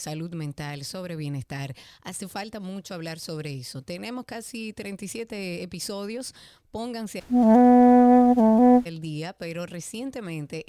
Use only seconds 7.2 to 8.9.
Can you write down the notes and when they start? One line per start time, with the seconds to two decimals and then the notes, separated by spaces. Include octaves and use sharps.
7.30 B3
7.43 A3
7.55 B3
8.36 B3
8.40 A3
8.58 B3